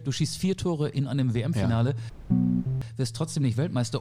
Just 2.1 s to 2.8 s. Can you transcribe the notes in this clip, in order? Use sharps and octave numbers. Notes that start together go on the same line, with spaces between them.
B2 F#3 B3
C3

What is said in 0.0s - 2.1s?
Du schießt vier Tore in einem WM-Finale,